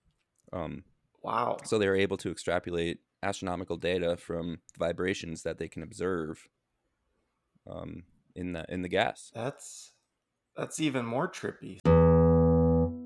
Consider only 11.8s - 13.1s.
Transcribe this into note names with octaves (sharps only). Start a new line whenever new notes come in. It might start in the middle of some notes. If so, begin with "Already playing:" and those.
E2